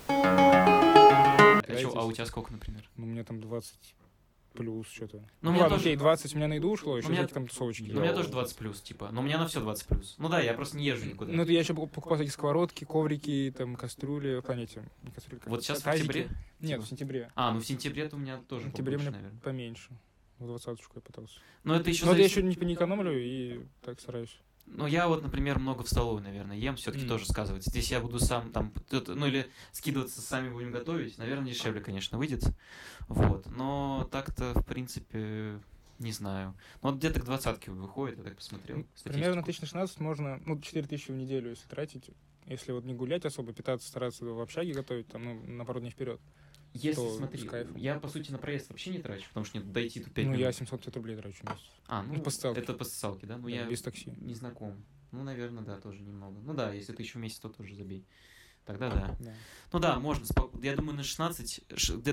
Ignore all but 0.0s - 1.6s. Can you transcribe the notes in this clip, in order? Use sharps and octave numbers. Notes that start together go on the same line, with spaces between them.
C#4
F#2
C#4
F#2
G#4
E4
G#4
C#3
C#3
G#3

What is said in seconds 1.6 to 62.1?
А, чё, питаетесь. а у тебя сколько, например? Ну, у меня там 20 плюс что-то. Ну, Ну, ладно, тоже- окей, 20 у меня на еду ушло, еще меня- всякие там тусовочки. Ну, у меня тоже 20 плюс, типа. Но у меня на все 20 плюс. Ну да, я просто не езжу никуда. Ну, это я еще покупал такие сковородки, коврики, там, кастрюли, в планете. Не кастрюли, как Вот это, сейчас в тазики. октябре? Нет, Типа? в сентябре. А, ну в сентябре-то у меня тоже В сентябре у меня наверное. поменьше. В двадцаточку я пытался. Но это еще Но это я зависит- еще не, не экономлю и так стараюсь. Ну, я вот, например, много в столовой, наверное, ем, все-таки М. тоже сказывается. Если я буду сам там, ну или скидываться сами будем готовить, наверное, дешевле, конечно, выйдет. Вот. Но так-то, в принципе, не знаю. Ну, вот где-то к двадцатке выходит, я так посмотрел. Ну, Примерно статистику. 1016 можно, ну, 4000 в неделю, если тратить. Если вот не гулять особо, питаться, стараться в общаге готовить, там, ну, на пару дней вперед. Если, то смотри, я, по сути, на проезд вообще не трачу, потому что мне дойти тут 5 ну, минут. я 750 рублей трачу в месяц. А, ну, ну, по это по социалке, да? Ну, Да, я без такси. не знаком. Ну, наверное, да, тоже немного. Ну да, если ты еще месяц, то тоже забей. Тогда да. Да. Ну да, можно. Я думаю, на 16, ш- да,